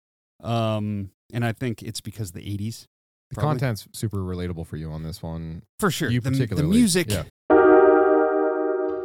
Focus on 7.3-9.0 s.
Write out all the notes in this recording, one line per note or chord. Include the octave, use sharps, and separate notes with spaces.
D#4 F#4 G4 A#4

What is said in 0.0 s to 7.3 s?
Um, and I think it's because the 80s. The Probably. content's super relatable for you on this one. For sure. You the, the music, yeah.